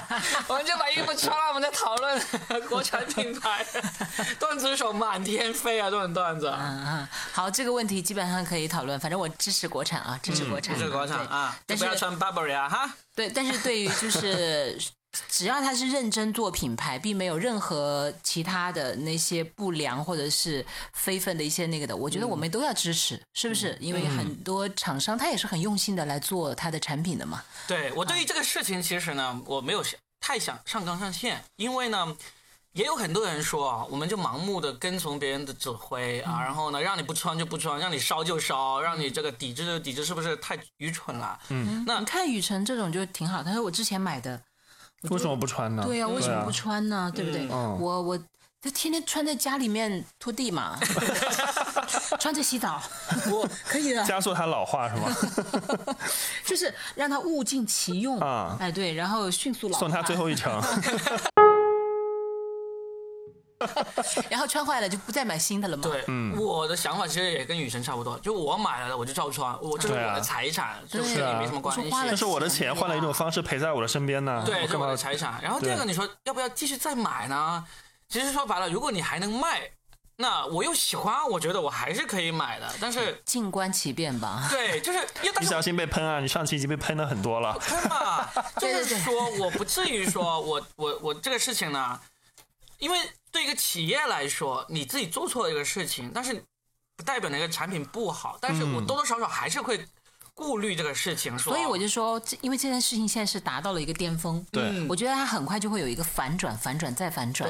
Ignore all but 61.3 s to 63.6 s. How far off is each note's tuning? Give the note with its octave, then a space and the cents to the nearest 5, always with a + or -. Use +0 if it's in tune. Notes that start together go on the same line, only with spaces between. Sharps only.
G#4 +25